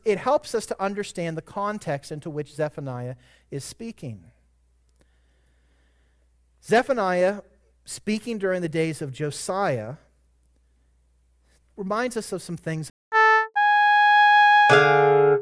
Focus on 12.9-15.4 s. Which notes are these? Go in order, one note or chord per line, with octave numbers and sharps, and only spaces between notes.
A4
G#5
D3 G#4 F5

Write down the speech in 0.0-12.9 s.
it helps us to understand the context into which Zephaniah is speaking. Zephaniah, speaking during the days of Josiah, reminds us of some things